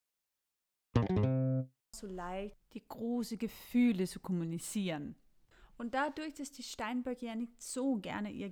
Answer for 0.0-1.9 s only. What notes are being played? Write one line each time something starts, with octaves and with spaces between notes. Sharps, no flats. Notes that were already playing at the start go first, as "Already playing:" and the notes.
A#2
G2
F#3
G#2
C3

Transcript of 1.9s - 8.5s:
so leicht, die großen Gefühle zu kommunizieren. Und dadurch, dass die Steinböcke ja nicht so gerne ihre